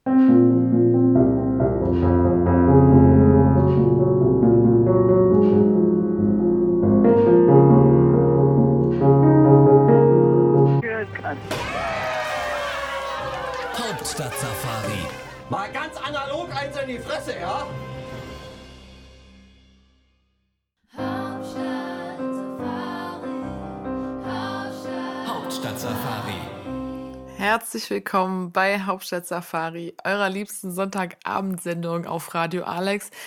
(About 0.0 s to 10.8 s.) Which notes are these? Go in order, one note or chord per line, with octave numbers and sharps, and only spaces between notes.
C4
A#2
F3
A#2
C4
C2
C4
C2
F2
F2
F2
F2
C#3
F1
G#3
C#3
F#3
A#2
F#3
C2
A#2
A#2
F#3
F#3
G#2
G#2
F3
F3
G#1
F3
F3
G#1
A#3
F3
C#3
D#2
F3
A#3
C#3
D#2
F3
C#3
D#4
C#3
C#3
A#3
F3
F3
C#3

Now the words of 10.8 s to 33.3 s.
hören kann. Hauptstadt-Safari. Mal ganz analog eins in die Fresse, ja? Hauptstadt-Safari. Herzlich willkommen bei Hauptstadt Safari, eurer liebsten Sonntagabendsendung auf Radio Alex.